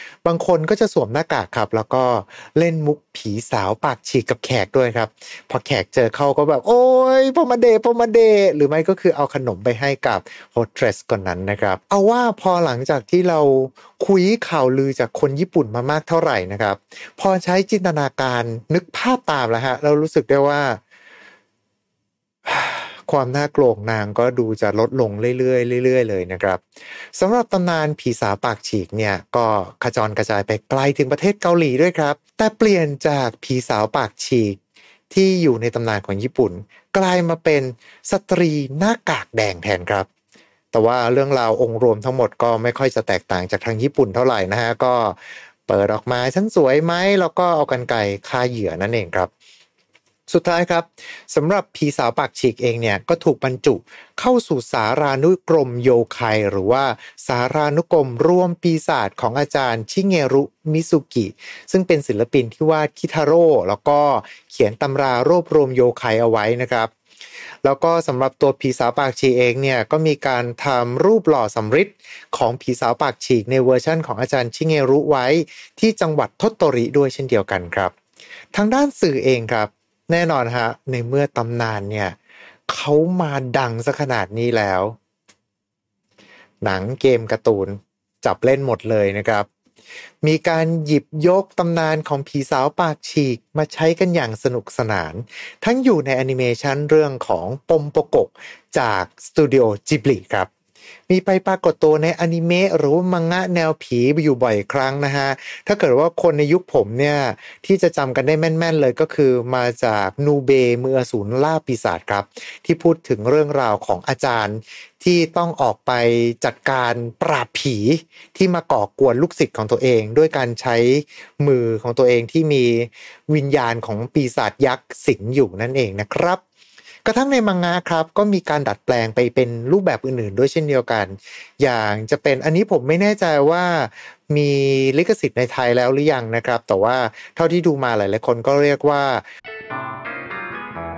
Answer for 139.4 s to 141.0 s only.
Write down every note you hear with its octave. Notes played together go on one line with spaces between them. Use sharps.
A4 E5 F#5
A2 C3 D4
A#3 C#4 D#4 F4 C5
F#3 G3 F4 F5 A#5
G#3 B3 G#5
E2 E3